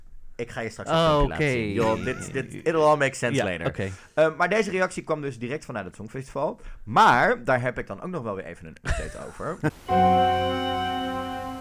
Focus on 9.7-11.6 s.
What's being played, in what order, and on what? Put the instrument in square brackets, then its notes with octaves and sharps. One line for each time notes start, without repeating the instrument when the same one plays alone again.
[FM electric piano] F#2 C6 [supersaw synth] C4 [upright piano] F#4 C5 [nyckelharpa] F#5 G5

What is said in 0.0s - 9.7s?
Ik ga je straks Oh, een zien. Dit, dit, it'll all make sense Ja, later. Uh, maar deze reactie kwam dus direct vanuit het Songfestival. Maar daar heb ik dan ook nog wel weer even een update over.